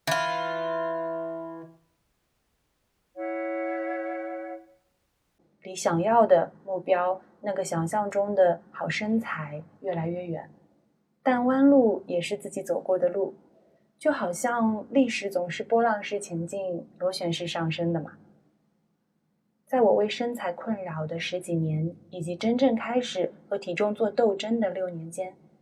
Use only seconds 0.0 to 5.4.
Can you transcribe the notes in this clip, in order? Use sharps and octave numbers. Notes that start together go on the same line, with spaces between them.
E3 F4
E4 C#5 F#5